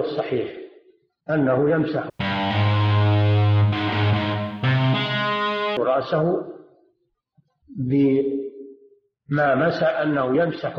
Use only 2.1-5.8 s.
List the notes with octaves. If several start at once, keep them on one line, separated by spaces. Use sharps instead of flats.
G2
G#2
G#2
G2
G#2
G#2
C3
G#3